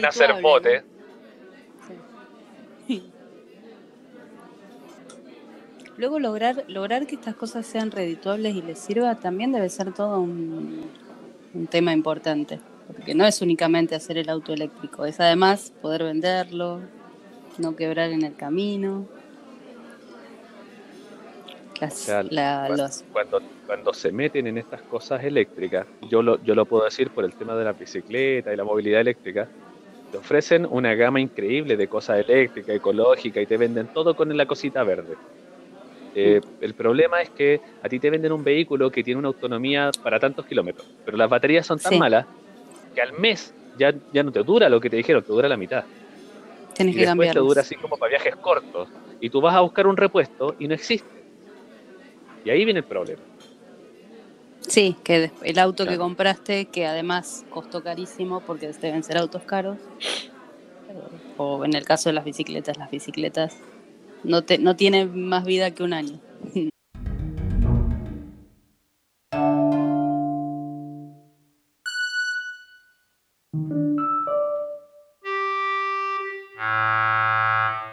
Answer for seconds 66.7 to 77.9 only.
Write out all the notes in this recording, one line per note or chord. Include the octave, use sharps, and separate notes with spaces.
G1
C#3
D#3
F#2
F#1
A#1
D1
C#2
D4
D3 E5
F4
F#6
D#3
D4
E6
D5
G4
A2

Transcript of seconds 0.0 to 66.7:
hacer botes. Sí. Luego lograr, lograr que estas cosas sean redituables y les sirva también debe ser todo un, un tema importante. Porque no es únicamente hacer el auto eléctrico, es además poder venderlo, no quebrar en el camino. Las- sea, la- cuando, los- cuando, cuando se meten en estas cosas eléctricas, yo lo, yo lo puedo decir por el tema de la bicicleta y la movilidad eléctrica, te ofrecen una gama increíble de cosas eléctricas, ecológicas y te venden todo con la cosita verde. Eh, el problema es que a ti te venden un vehículo que tiene una autonomía para tantos kilómetros, pero las baterías son tan Sí. malas que al mes ya, ya no te dura lo que te dijeron, te dura la mitad. Tienes Y que después te dura así como para viajes cortos. Y tú vas a buscar un repuesto y no existe. Y ahí viene el problema. Sí, que el auto que compraste, que además costó carísimo porque deben ser autos caros, o en el caso de las bicicletas, las bicicletas no, te, no tienen más vida que un año.